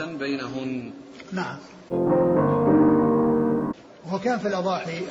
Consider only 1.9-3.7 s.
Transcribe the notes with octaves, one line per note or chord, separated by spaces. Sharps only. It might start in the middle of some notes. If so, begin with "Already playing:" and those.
Already playing: F1 F3
D#2 D#3 C4 D#4
G1 A#3
G2 D#3 G3 D#4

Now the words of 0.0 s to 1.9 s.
بينهن. نعم.